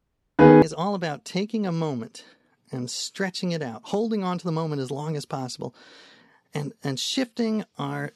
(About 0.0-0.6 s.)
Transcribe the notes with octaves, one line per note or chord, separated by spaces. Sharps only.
D#3 B3 G#4 B4